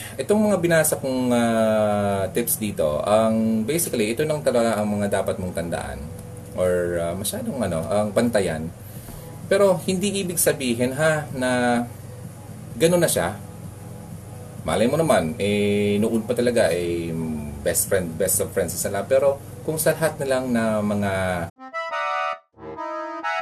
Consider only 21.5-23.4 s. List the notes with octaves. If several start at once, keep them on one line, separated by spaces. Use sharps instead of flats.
C4
E5 B5
D5 E5 F#5 A#5 D#6
D#2 A2
D#4 E4
E5 F#5 G#5 A#5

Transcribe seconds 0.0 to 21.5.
itong mga binasa kong uh, tips dito, ang basically ito nang talaga ang mga dapat mong tandaan or uh, masyadong ano, ang pantayan. Pero hindi ibig sabihin ha na gano'n na siya. Malay mo naman, eh noon pa talaga eh best friend, best of friends sa sala. Pero kung sa lahat na lang na mga